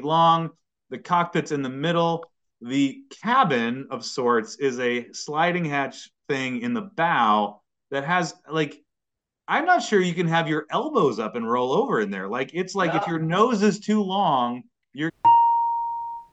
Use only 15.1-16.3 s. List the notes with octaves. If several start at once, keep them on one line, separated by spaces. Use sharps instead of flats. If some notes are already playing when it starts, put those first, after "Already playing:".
A#5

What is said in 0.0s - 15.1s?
long. The cockpit's in the middle. The cabin of sorts is a sliding hatch thing in the bow that has like I'm not sure you can have your elbows up and roll over in there. Like it's like No. if your nose is too long, you're